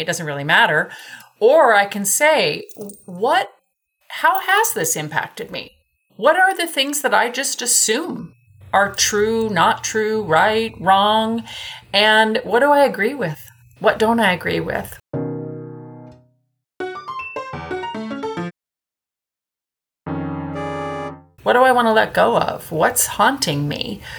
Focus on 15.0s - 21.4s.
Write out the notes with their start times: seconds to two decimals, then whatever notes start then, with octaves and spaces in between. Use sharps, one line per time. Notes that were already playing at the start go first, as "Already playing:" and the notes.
15.13 B2 D#3 C#4
16.80 F#4
16.95 D6
17.08 C6
17.19 E7
17.36 C5
17.53 E2
17.71 F#4
17.83 A#5
17.94 A3
18.11 C#4
18.23 A4
18.37 F3
20.06 F2 D#3 C#4
20.55 G#4 D5